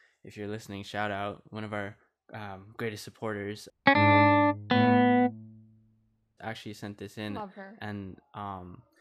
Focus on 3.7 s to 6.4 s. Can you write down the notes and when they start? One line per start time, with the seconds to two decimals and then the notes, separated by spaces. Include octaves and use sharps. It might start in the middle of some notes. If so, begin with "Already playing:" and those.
3.87 C#4
3.94 G#2 D4
4.71 A2 B3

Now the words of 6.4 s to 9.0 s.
Actually sent this in, Love her. and um,